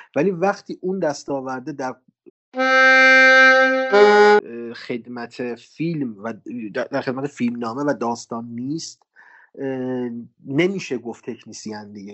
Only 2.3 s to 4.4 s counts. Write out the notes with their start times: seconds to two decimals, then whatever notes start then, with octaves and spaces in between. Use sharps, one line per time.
2.56 C4
3.93 G#3